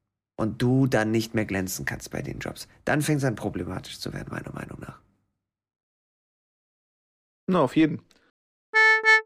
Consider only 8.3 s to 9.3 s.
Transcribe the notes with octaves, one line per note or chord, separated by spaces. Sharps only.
A4
A4